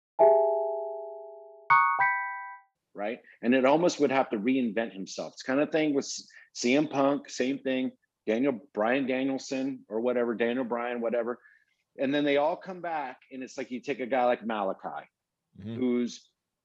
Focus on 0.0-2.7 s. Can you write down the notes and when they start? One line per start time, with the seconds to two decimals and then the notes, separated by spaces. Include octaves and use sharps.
0.19 G4 G#4 E5 G#5 A5
1.70 A#5 C#6 D#6 F#6 C#7
1.99 G5 B5 G6 B6 C#7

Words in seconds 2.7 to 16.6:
right? And it almost would have to reinvent himself. It's kind of thing with cm punk same thing daniel bryan danielson or whatever daniel bryan whatever. And then they all come back and it's like you take a guy like malakai Mhm. who's